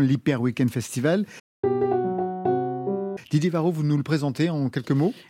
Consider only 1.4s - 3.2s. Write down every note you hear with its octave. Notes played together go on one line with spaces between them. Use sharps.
B2 G4
G4
F#4
F#3
F#4
C3 F#4
G3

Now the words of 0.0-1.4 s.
l'Hyper Weekend Festival.